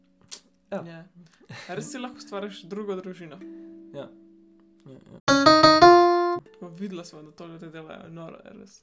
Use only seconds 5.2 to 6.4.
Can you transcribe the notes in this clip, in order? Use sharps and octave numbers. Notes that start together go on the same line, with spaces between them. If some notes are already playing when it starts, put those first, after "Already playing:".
C#4
D#4
D#4
F4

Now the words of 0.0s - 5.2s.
Ja. Yeah. Res si lahko stvariš drugo družino. Ja. Ja,